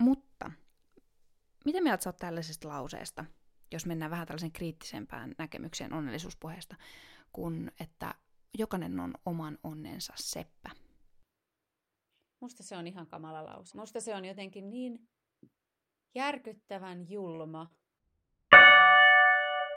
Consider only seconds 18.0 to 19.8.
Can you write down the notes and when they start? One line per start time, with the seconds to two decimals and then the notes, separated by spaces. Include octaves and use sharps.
18.53 D5 F#5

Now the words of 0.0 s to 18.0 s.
Mutta miten mieltä sä oot tällaisesta lauseesta, jos mennään vähän tällaisen kriittisempään näkemykseen onnellisuuspuheesta, kun että jokainen on oman onnensa seppä? Musta se on ihan kamala lause. Musta se on jotenkin niin järkyttävän julma